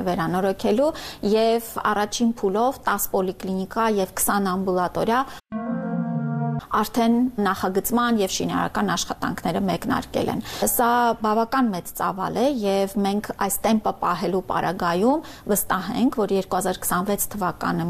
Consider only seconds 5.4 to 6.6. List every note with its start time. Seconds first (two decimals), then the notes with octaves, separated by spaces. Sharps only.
5.51 A3 A#3
5.67 F3 C4
5.83 A#3
5.92 E3
5.97 A#3
6.13 D3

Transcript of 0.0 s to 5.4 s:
վերանորոգելու եւ առաջին փուլով 10 պոլիկլինիկա եւ 20 ամբուլատորիա